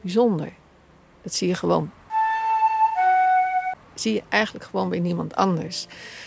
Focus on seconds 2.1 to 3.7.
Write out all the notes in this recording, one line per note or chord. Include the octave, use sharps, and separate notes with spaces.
A5
F#5